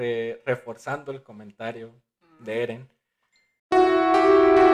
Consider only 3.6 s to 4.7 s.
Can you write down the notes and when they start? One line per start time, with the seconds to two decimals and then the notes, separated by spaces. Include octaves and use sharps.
3.72 E4 F#4
4.14 G4
4.57 F#4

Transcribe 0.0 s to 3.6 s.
reforzando el comentario de Eren,